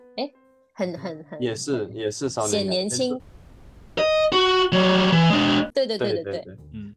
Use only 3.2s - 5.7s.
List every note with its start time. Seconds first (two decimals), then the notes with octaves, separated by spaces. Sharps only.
3.99 D#5
4.32 F#4
4.72 F#3 G3
5.12 E3
5.30 G#3 D4